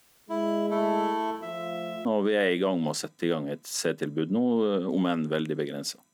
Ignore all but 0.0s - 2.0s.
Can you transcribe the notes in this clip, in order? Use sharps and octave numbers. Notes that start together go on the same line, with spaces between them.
G#3 E4
A3 E4 A4
F3 A3 F4 E5